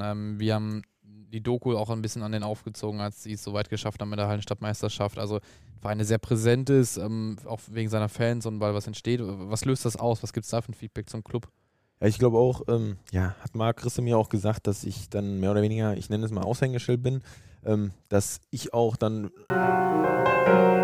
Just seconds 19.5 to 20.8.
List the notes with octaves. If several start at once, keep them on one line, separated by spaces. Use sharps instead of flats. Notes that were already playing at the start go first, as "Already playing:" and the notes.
Already playing: C3 F#3 F4 F#4
C3 F#4
D#3
C5
C3
C5
F#3 A#4